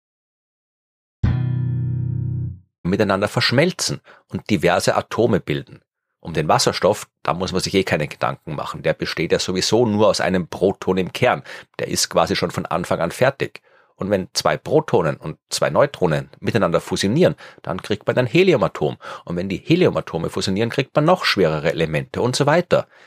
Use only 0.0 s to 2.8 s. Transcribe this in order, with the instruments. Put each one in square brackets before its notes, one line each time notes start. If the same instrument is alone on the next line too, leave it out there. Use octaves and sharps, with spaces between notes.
[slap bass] F#2 B2 D#3 F3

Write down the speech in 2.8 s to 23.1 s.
miteinander verschmelzen und diverse Atome bilden. Um den Wasserstoff, da muss man sich eh keine Gedanken machen. Der besteht ja sowieso nur aus einem Proton im Kern. Der ist quasi schon von Anfang an fertig. Und wenn zwei Protonen und zwei Neutronen miteinander fusionieren, dann kriegt man ein Heliumatom. Und wenn die Heliumatome fusionieren, kriegt man noch schwerere Elemente und so weiter.